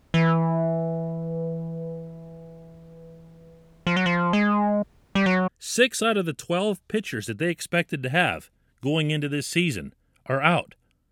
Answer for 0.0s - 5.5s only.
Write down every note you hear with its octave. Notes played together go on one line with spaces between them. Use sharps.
E3
F3
F#3
F3
G#3
G3
F#3